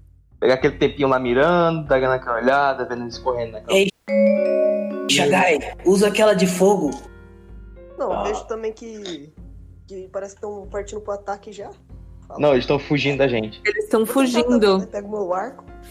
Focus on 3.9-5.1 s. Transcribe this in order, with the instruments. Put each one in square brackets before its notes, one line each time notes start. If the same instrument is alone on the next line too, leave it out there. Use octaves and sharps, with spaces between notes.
[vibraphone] G#3 C#5
D5
C#4 F#4
D#5
G#3
C#4 F#4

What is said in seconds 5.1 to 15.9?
Shagai, usa aquela de fogo. Não, Ah. vejo também que. que parece que estão partindo pro ataque já. Não, eles estão fugindo da gente. Eles estão fugindo. Pega o meu arco.